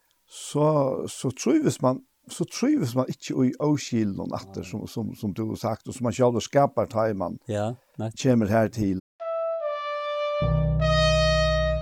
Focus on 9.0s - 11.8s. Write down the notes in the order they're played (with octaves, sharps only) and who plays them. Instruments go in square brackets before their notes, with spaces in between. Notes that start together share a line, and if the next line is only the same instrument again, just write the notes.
[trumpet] E5
D5
[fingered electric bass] B1 B2 D#3
[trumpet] D#5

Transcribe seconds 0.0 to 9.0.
Så så trivs man så trivs man inte i oskilden natter, som som som du har sagt och som man själv skapar tajman. Ja. Kommer här till.